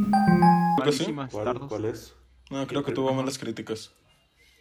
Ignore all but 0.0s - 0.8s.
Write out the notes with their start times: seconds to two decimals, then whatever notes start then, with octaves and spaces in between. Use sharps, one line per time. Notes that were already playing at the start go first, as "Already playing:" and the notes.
Already playing: G#3
0.13 G5
0.28 F3
0.42 G#5